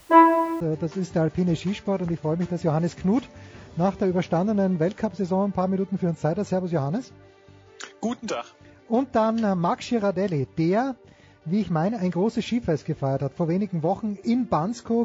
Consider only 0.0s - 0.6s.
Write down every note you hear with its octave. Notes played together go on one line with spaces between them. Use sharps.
E4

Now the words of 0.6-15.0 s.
Äh, das ist der alpine Skisport und ich freue mich, dass Johannes Knut nach der überstandenen Weltcup-Saison ein paar Minuten für uns Zeit hat. Servus, Johannes. Guten Tag. Und dann äh, Max Girardelli, der wie ich meine, ein großes Skifest gefeiert hat vor wenigen Wochen in Bansko.